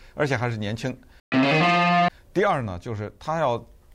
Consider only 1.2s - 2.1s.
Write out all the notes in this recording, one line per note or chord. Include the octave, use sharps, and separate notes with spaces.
C3
C#3
D#3
F3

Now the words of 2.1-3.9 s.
第二呢，就是他要。